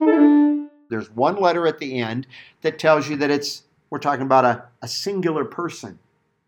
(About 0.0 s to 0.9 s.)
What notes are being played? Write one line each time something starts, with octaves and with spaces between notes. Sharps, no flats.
D#4
A4
E4
D4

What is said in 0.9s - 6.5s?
There's one letter at the end that tells you that it's we're talking about a, a singular person,